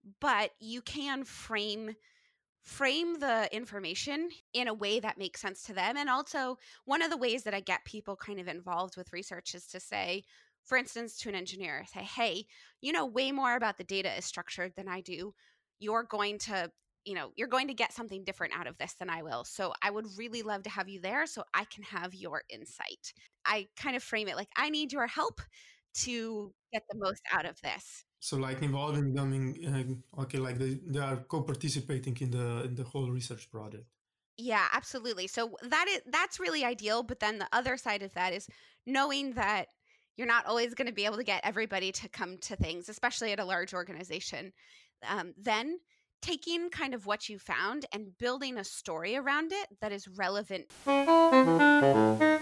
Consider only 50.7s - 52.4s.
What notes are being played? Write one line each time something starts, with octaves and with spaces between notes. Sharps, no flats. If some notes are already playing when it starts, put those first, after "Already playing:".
C#4
E4
C4
E3
D4
C#3
A2
D#4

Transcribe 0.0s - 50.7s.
but you can frame frame the information in a way that makes sense to them. And also, one of the ways that I get people kind of involved with research is to say, for instance, to an engineer, say, hey, you know way more about the data is structured than I do. You're going to you know you're going to get something different out of this than i will so i would really love to have you there so i can have your insight i kind of frame it like i need your help to get the most out of this. So like involving them in uh, okay like they, they are co-participating in the in the whole research project. Yeah absolutely. So that is that's really ideal but then the other side of that is knowing that you're not always going to be able to get everybody to come to things especially at a large organization. Um, then taking kind of what you found and building a story around it that is relevant